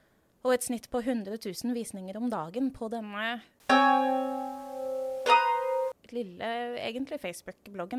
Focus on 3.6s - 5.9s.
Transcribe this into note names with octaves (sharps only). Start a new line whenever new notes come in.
C4 C#5 G5 G#5
B4 C5 A#5 D#6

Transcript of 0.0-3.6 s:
Og et snitt på 100 000 visninger om dagen på denne